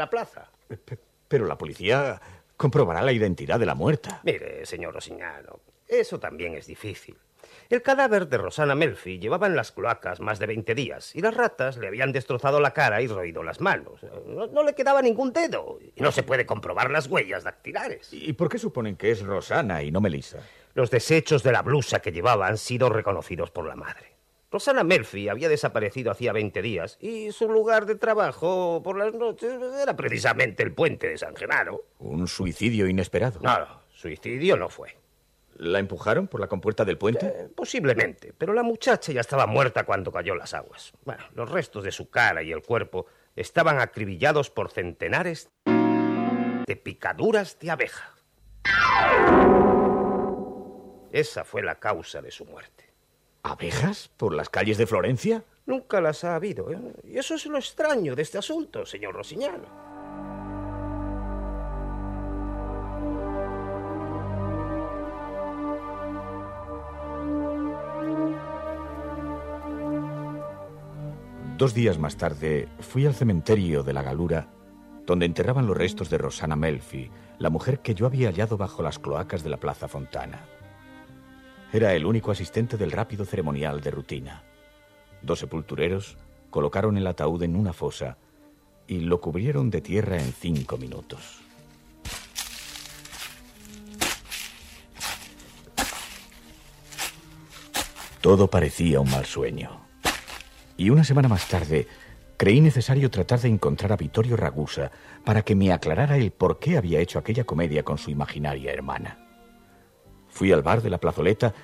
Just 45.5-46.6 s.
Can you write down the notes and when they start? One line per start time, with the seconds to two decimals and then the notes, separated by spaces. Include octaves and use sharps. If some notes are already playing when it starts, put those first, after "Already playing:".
45.67 A#2 F#3 C#4 D#4 F4
46.17 A#3
46.27 B3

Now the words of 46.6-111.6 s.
de picaduras de abeja. Esa fue la causa de su muerte. ¿Abejas? ¿Por las calles de Florencia? Nunca las ha habido. ¿eh? Y eso es lo extraño de este asunto, señor Rosiñano. Dos días más tarde fui al cementerio de la Galura, donde enterraban los restos de Rosana Melfi, la mujer que yo había hallado bajo las cloacas de la Plaza Fontana. Era el único asistente del rápido ceremonial de rutina. Dos sepultureros colocaron el ataúd en una fosa y lo cubrieron de tierra en cinco minutos. Todo parecía un mal sueño. Y una semana más tarde creí necesario tratar de encontrar a Vittorio Ragusa para que me aclarara el por qué había hecho aquella comedia con su imaginaria hermana. Fui al bar de la plazoleta